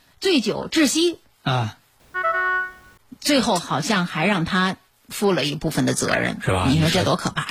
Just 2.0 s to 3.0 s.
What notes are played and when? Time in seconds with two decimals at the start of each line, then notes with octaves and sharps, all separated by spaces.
2.15 F#4
2.24 E5
2.33 F#4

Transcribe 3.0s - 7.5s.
最后好像还让他负了一部分的责任，是吧你说这多可怕！